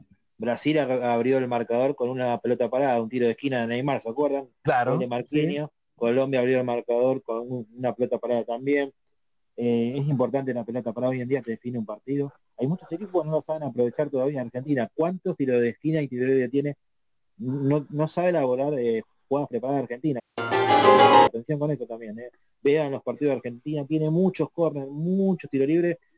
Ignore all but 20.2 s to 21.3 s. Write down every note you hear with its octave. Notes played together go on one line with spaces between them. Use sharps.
A#2 F5
F3 G4 A5
A2 E3 D4 E4 G#4
G#3 G4 C5
B3 C#4 E4 G#4 B4
D#3 G#4 A4 C5 A#5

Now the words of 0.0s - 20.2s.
Brasil abrió el marcador con una pelota parada, un tiro de esquina de Neymar, ¿se acuerdan? Claro. De Colombia abrió el marcador con una pelota parada también. Eh, es importante la pelota parada hoy en día, te define un partido. Hay muchos equipos que no lo saben aprovechar todavía en Argentina. ¿Cuántos tiros de esquina y tiros de tiene no, no sabe elaborar eh, jugadas preparadas Argentina.